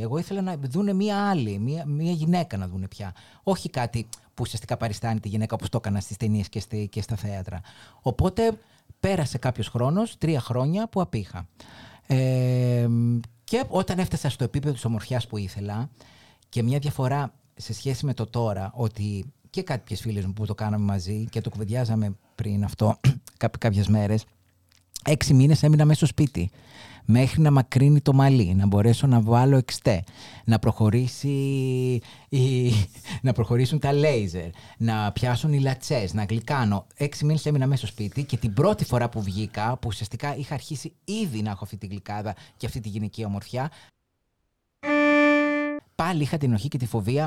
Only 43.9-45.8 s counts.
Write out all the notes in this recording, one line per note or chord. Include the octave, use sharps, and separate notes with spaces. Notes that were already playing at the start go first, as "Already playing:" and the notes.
D4